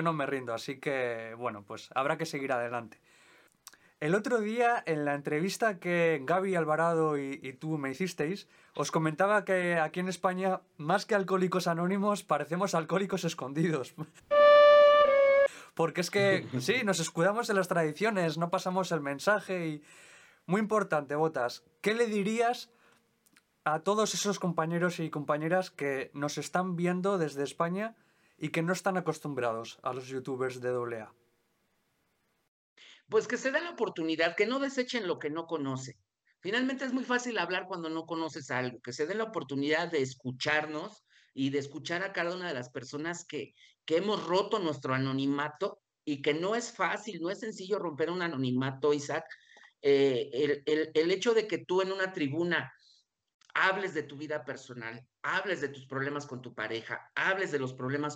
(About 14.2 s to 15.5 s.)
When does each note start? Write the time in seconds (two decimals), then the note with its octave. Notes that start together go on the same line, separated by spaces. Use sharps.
14.34 D5
15.08 C#5